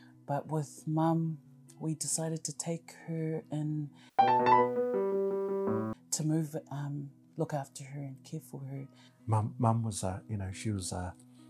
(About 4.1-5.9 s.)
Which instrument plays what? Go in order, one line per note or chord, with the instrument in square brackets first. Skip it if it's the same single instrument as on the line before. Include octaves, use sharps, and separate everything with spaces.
[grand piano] B2 G5
A5
B2
A5
B5
B3
B3
G3
G3
G3
G3
A2